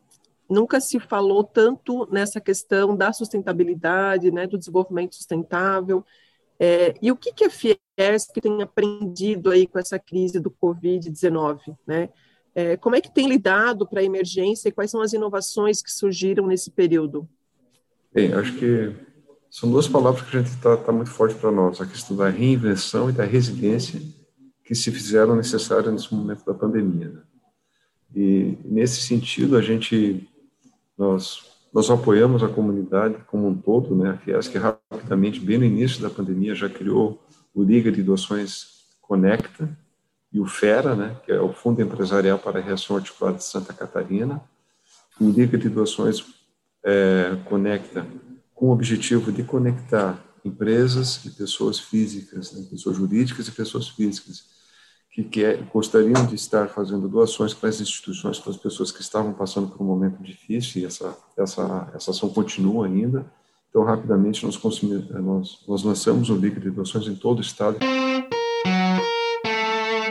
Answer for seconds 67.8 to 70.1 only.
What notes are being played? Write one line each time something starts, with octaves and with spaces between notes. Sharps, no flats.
C4
A#4
F#3
A#4
A3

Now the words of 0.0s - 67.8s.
nunca se falou tanto nessa questão da sustentabilidade, né, do desenvolvimento sustentável, é, e o que, que a Fiesc tem aprendido aí com essa crise do Covid-19, né? É, como é que tem lidado para a emergência e quais são as inovações que surgiram nesse período? Bem, acho que são duas palavras que a gente está tá muito forte para nós, a questão da reinvenção e da resiliência que se fizeram necessárias nesse momento da pandemia. Né? E nesse sentido, a gente, nós nós apoiamos a comunidade como um todo, né? A Fiesc rapidamente, bem no início da pandemia, já criou o Liga de Doações Conecta e o FERA, né? Que é o Fundo Empresarial para a Reação Articulada de Santa Catarina. O Liga de Doações é, Conecta com o objetivo de conectar empresas e pessoas físicas, né? pessoas jurídicas e pessoas físicas, que quer, gostariam de estar fazendo doações para as instituições, para as pessoas que estavam passando por um momento difícil, e essa, essa, essa ação continua ainda. Então, rapidamente, nós, nós, nós lançamos o líquido de doações em todo o estado e